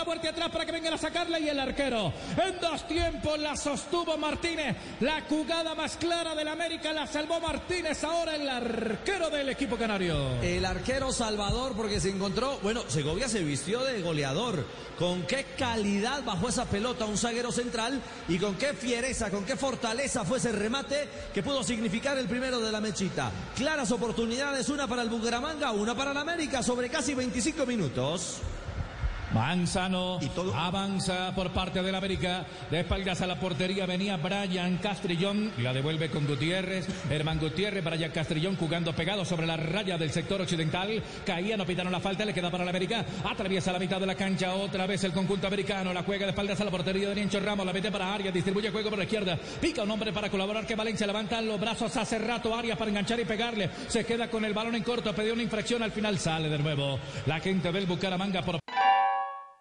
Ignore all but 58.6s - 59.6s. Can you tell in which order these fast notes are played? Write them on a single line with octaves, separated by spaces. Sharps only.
B5 A5 G5 C#5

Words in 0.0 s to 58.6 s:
la muerte atrás para que vengan a sacarla. Y el arquero. En dos tiempos la sostuvo Martínez. La jugada más clara del América la salvó Martínez. Ahora el arquero del equipo canario. El arquero Salvador, porque se encontró, bueno, Segovia se vistió de goleador. Con qué calidad bajó esa pelota un zaguero central y con qué fiereza, con qué fortaleza fue ese remate que pudo significar el primero de la mechita. Claras oportunidades, una para el Bucaramanga, una para el América, sobre casi 25 minutos. Manzano avanza por parte del América. De espaldas a la portería venía Brian Castrillón. La devuelve con Gutiérrez. Herman Gutiérrez, Brian Castrillón jugando pegado sobre la raya del sector occidental. Caía, no pitaron la falta, le queda para el América. Atraviesa la mitad de la cancha otra vez el conjunto americano. La juega de espaldas a la portería de Niencho Ramos. La mete para Arias, distribuye juego por la izquierda. Pica un hombre para colaborar que Valencia levanta los brazos hace rato. Arias para enganchar y pegarle. Se queda con el balón en corto. Pidió una infracción. Al final sale de nuevo. La gente del Bucaramanga por